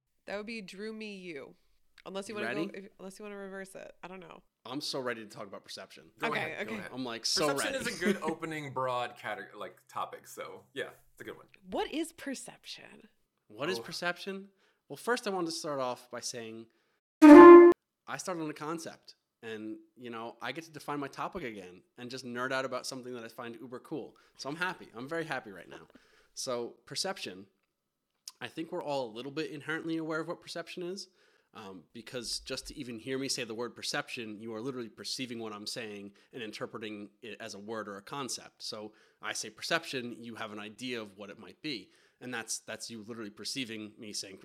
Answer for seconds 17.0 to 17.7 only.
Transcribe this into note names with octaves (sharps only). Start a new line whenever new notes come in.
D#4
D4
F4